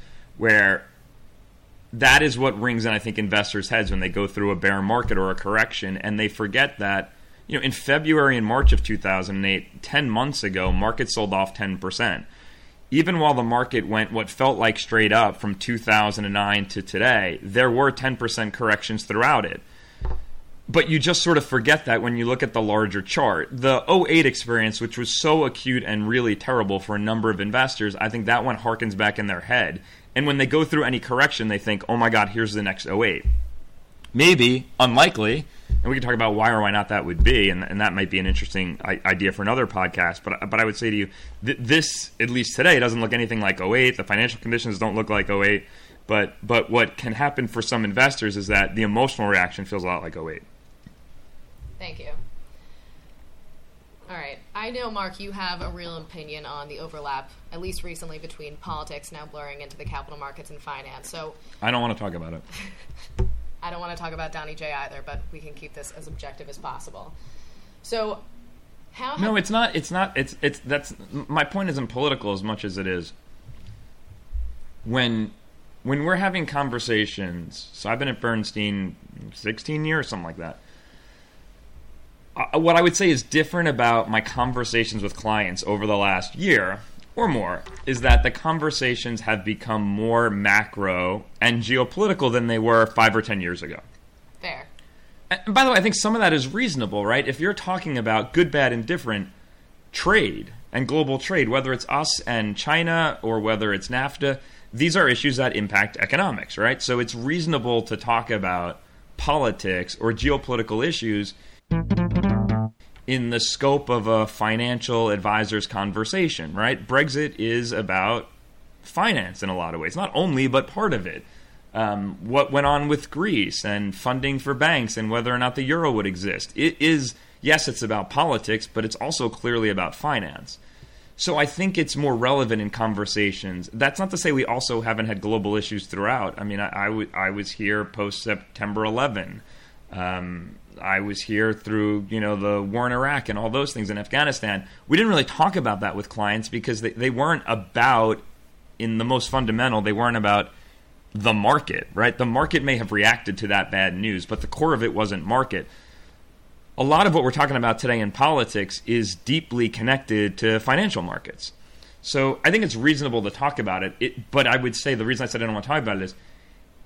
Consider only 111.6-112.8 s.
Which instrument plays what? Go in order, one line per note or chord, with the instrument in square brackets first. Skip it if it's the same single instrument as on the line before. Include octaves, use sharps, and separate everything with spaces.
[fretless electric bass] A1 E3
A2 G3
F3
A1 F3
G3
A2
A2